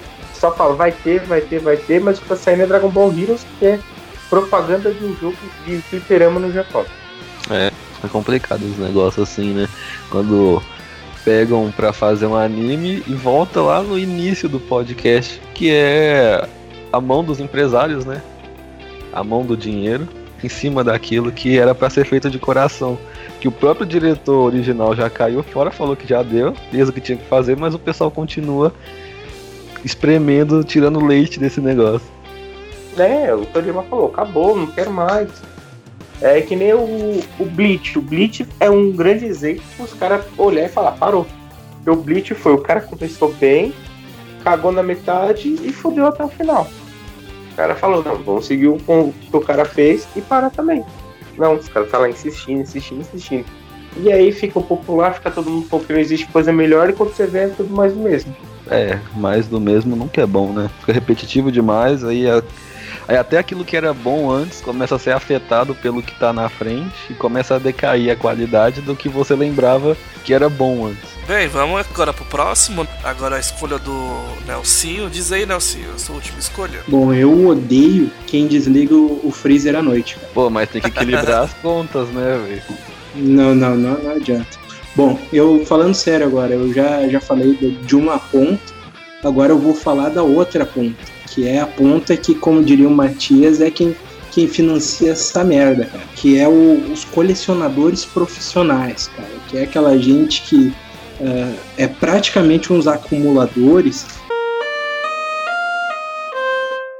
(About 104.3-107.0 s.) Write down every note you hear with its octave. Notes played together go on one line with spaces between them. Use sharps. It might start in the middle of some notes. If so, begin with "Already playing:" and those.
Already playing: A#4
D5
D#5
F5
D#5
C5